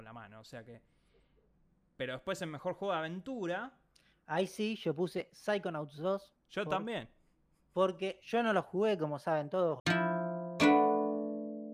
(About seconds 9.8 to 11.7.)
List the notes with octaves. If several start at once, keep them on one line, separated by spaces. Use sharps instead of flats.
F3 E4
A3 D4 B4 F#5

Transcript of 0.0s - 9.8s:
en la mano. O sea que. Pero después, el mejor juego de aventura, Ahí sí, yo puse Psychonauts 2. yo por- también. Porque yo no lo jugué, como saben todos.